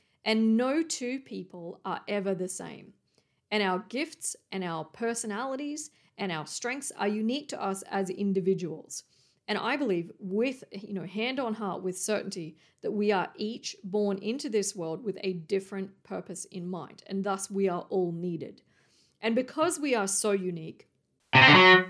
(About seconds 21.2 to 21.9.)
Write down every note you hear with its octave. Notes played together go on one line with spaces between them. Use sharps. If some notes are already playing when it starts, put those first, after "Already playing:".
C3
C4
D3
F#3